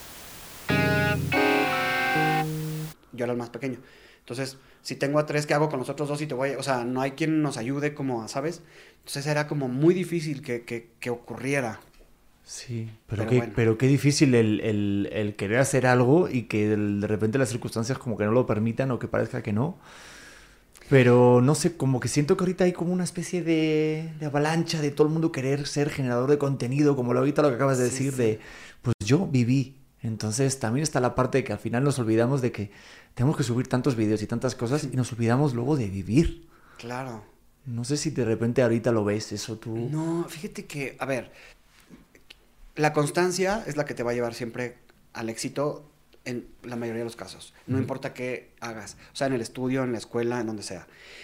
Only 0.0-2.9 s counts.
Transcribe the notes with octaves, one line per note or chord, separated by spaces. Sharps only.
F#2 C3 D#3 G#3
C4 C#4 D#4 F#4 G#4
E6
D#3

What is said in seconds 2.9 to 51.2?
yo era el más pequeño. Entonces, si tengo a tres, ¿qué hago con los otros dos? Y te voy, o sea, no hay quien nos ayude como, ¿sabes? Entonces era como muy difícil que, que, ocurriera. Sí, pero, qué, pero qué difícil el, el, el, querer hacer algo y que de repente las circunstancias como que no lo permitan o que parezca que no. Pero no sé, como que siento que ahorita hay como una especie de, de avalancha de todo el mundo querer ser generador de contenido, como lo ahorita lo que acabas de decir, de pues yo viví, entonces también está la parte de que al final nos olvidamos de que tenemos que subir tantos vídeos y tantas cosas y nos olvidamos luego de vivir. Claro. No sé si de repente ahorita lo ves eso tú. No, fíjate que, a ver, la constancia es la que te va a llevar siempre al éxito en la mayoría de los casos. No importa qué hagas, o sea, en el estudio, en la escuela, en donde sea.